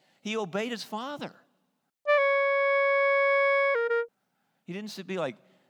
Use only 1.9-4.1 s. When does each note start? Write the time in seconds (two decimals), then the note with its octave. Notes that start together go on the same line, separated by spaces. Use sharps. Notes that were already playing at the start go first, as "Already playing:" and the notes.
2.08 D5
2.18 C#5
3.75 A#4
3.90 A#4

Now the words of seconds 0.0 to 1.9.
He obeyed his Father.